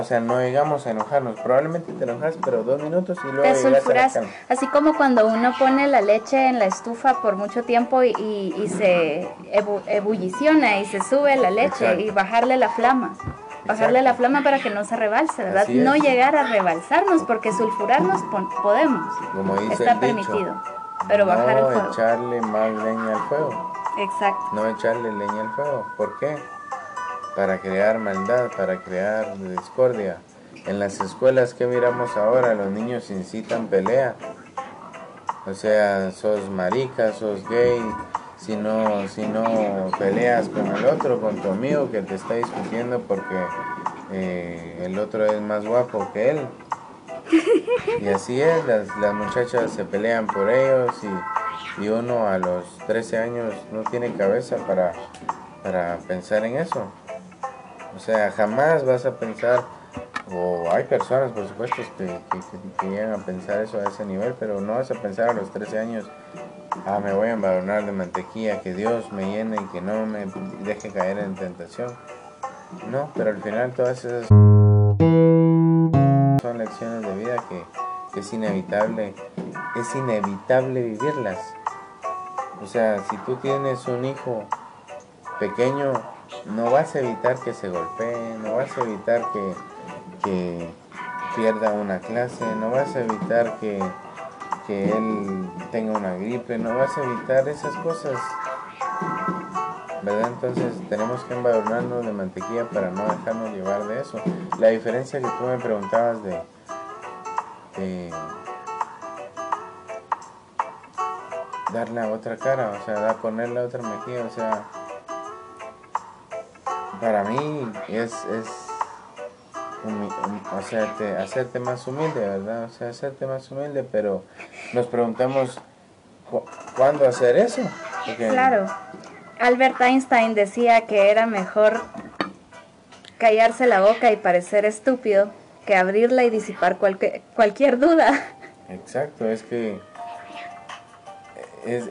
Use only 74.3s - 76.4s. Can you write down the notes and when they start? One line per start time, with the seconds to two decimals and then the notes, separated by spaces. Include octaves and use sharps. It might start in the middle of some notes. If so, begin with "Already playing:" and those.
Already playing: G#2
75.00 E3
75.93 C#3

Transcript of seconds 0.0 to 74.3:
sea, no llegamos a enojarnos. Probablemente te enojas, pero dos minutos y luego te sulfuras. Así como cuando uno pone la leche en la estufa por mucho tiempo y, y, se ebulliciona y se sube la leche y bajarle la flama. Bajarle la flama para que no se rebalse, ¿verdad? No llegar a rebalsarnos porque sulfurarnos podemos. Como dice Está permitido. pero bajar el fuego. No echarle más leña al fuego. Exacto. No echarle leña al fuego. ¿Por qué? Para crear maldad, para crear discordia. En las escuelas que miramos ahora, los niños incitan pelea. O sea, sos marica, sos gay, si no, peleas con el otro, con tu amigo que te está discutiendo porque eh, el otro es más guapo que él. Y así es, las, las muchachas se pelean por ellos y, y, uno a los 13 años no tiene cabeza para, para pensar en eso. O sea, jamás vas a pensar, o hay personas, por supuesto, que, que, llegan a pensar eso a ese nivel, pero no vas a pensar a los 13 años, ah, me voy a embadurnar de mantequilla, que Dios me llene y que no me deje caer en tentación. No, pero al final todas esas